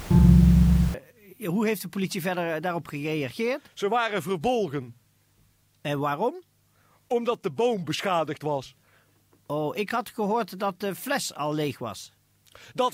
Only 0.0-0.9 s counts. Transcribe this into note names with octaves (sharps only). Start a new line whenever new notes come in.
D1 C2 F3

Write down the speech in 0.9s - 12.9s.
eh, hoe heeft de politie verder eh, daarop gereageerd? Ze waren verbolgen, En waarom? omdat de boom beschadigd was. Oh, ik had gehoord dat de fles al leeg was. Dat